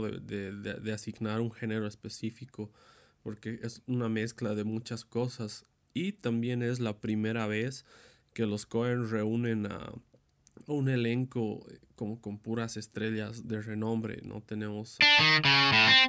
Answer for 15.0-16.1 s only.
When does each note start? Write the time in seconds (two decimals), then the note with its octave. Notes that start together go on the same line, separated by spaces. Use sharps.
15.02 D4
15.20 D#3
15.45 C#3
15.72 A2
15.87 C4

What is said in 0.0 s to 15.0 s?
De, de, asignar un género específico, porque es una mezcla de muchas cosas. Y también es la primera vez que los Cohen reúnen a un elenco como con puras estrellas de renombre, ¿no? Tenemos